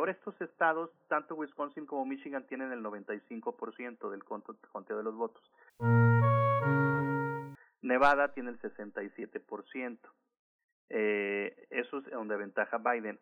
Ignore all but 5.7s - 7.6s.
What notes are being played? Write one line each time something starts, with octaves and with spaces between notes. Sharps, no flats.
A#2 A#4
C#5
C#3 A#4
A#4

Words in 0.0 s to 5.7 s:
Ahora estos estados, tanto Wisconsin como Michigan, tienen el 95% del conteo de los votos.